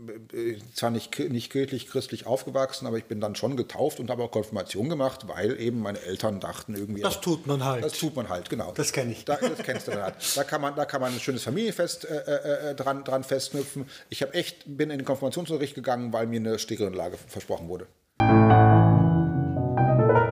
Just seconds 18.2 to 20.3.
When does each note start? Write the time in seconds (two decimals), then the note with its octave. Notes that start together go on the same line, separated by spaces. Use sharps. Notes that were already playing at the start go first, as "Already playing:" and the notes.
Already playing: A1 G5
18.29 A2
18.50 A1 F#5
18.71 E3
18.92 F#1
19.13 E2
19.35 F#1
19.56 B2
19.77 C2 G5
19.88 D#5
19.98 A#2 A4
20.09 B4
20.15 A#4